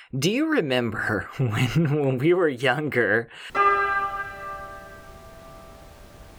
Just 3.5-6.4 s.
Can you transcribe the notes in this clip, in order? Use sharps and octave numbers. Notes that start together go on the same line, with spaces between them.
G4 D5 E5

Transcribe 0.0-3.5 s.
Do you remember when when we were younger,